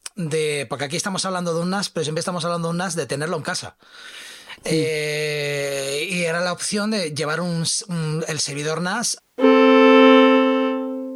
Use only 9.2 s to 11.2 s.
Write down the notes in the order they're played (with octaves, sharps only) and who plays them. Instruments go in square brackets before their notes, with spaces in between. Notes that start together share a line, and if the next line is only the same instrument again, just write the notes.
[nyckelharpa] C4 A4